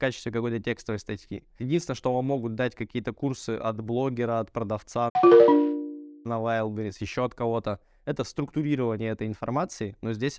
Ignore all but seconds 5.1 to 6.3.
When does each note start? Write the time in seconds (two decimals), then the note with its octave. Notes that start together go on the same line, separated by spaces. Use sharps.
5.15 F#5
5.23 F4
5.31 A#4
5.40 D5
5.48 D4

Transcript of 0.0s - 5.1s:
качестве какой-то текстовой статьи. Единственное, что вам могут дать какие-то курсы от блогера, от продавца